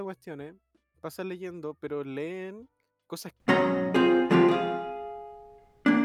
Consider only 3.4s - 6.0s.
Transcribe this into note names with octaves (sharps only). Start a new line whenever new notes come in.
B1 G#2 F#3 C#4 D#5 A#5
C4 F4 G#4
F3 G#3 C4 F4 G4
G#4 F5
A#3 D4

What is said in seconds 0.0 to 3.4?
de cuestiones. Pasan leyendo, pero leen cosas,